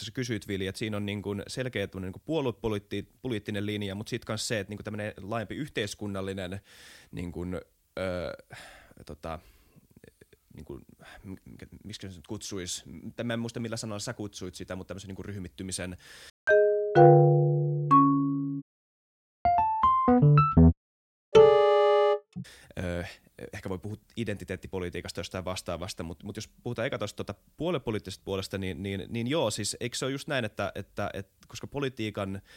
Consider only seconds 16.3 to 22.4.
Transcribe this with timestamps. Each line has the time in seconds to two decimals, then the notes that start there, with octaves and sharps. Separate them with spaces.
16.47 G#4 D#5 G6
16.95 D3 F4 A#4 B4 F5 G5
17.91 C#4 C#6
19.45 F5
19.58 A5
19.83 C6
20.08 B3
20.22 D3
20.38 E6
20.57 E2
21.35 G#4 A4 D5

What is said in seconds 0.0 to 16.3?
sä kysyit Vili, että siinä on niin kuin selkeä niin kuin puoluepoliittinen linja, mutta sitten myös se, että niin kuin tämmöinen laajempi yhteiskunnallinen niin kuin, öö, tota, niin kuin, miksi se nyt kutsuisi, mä en muista millä sanalla sä kutsuit sitä, mutta tämmöisen niin kuin ryhmittymisen,